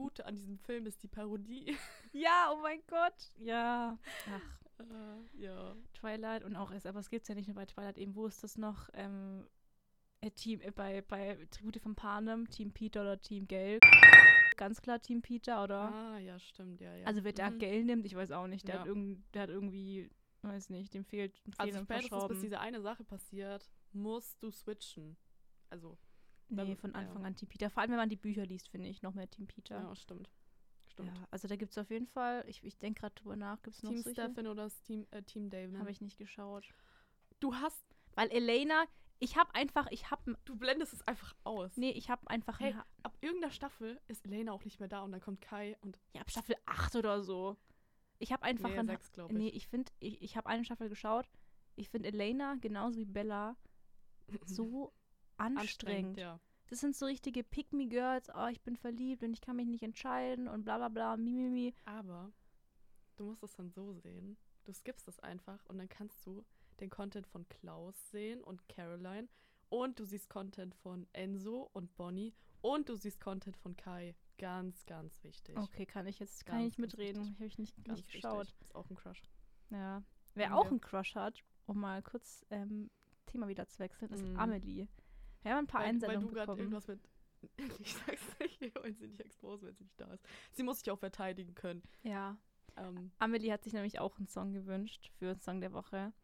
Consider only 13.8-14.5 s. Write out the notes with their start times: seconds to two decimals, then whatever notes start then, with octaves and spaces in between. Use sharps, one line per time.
13.83 D7
13.93 E7
14.03 A#6
14.13 A#6